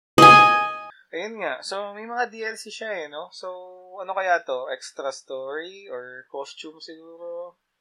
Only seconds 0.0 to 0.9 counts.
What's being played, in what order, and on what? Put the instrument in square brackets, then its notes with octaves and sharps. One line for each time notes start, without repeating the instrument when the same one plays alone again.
[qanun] D#5 G#5